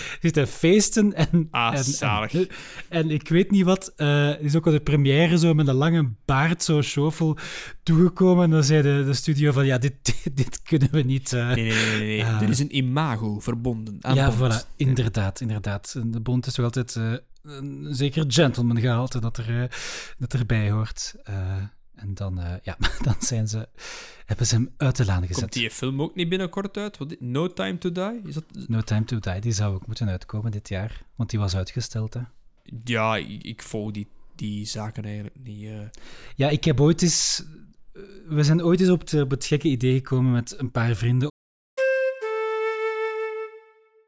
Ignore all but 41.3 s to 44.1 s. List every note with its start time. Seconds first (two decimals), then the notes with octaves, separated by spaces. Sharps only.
41.78 C5
42.22 A4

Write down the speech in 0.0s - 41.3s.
zitten feesten en... Ah, en, zalig. En, en ik weet niet wat, eh is ook op de première zo met een lange baard, zo schoffel, toegekomen en dan zei de, de studio van, ja, dit, dit, dit kunnen we niet... eh, Nee, nee, nee. nee. Ah. er is een imago verbonden aan ja, Bond. voilà. Inderdaad, inderdaad. De bond is toch altijd eh, een zeker gentleman gehalte dat, er, eh, dat erbij hoort. Eh, en dan, eh, ja, dan zijn ze, hebben ze hem uit de laan gezet. Komt die film ook niet binnenkort uit? Wat, no Time to Die? Is dat... No Time to Die, die zou ook moeten uitkomen dit jaar, want die was uitgesteld. Hè. Ja, ik, ik volg die, die zaken eigenlijk niet. Ja, ik heb ooit eens... We zijn ooit eens op, het- op het gekke idee gekomen met een paar vrienden